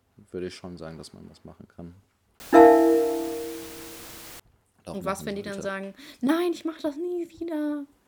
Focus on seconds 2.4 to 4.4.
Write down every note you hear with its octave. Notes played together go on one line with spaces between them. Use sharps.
D4 E4 A#4 E5 F5 A5